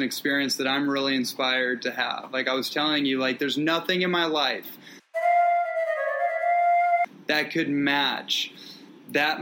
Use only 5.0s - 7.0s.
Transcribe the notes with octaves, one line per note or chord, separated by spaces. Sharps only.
E5
F5
E5
E5
D#5
C#5
D5
F5
E5
F5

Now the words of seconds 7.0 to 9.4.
that could match that